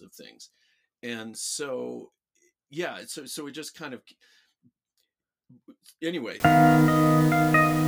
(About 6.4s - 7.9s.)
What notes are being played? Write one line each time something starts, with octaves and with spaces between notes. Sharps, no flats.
D#3 B3 F5
D#5
F5
D#5